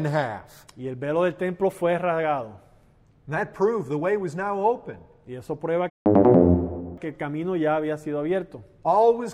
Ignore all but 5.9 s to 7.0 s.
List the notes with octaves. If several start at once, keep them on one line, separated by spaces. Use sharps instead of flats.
G#2
G2
B2
F2